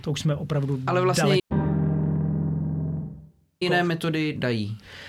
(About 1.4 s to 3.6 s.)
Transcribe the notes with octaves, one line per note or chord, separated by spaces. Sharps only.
C2 F2 D#3 G3